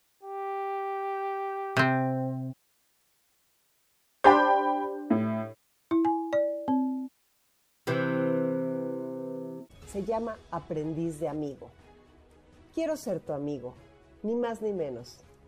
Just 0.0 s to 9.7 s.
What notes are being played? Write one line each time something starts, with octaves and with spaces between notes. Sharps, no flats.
G4
C3 C4
D4 G4 C5 G5 B5 G6
A2
E4
G#5
D5
C4
C3 E3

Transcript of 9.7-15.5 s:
Se llama Aprendiz de Amigo. Quiero ser tu amigo, ni más ni menos,